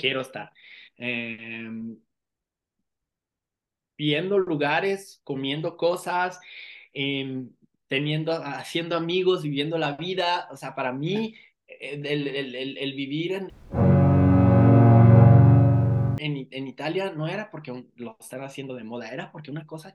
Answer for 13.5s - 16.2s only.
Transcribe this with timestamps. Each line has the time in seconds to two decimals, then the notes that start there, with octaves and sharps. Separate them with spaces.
13.72 F#2 A#2 C#3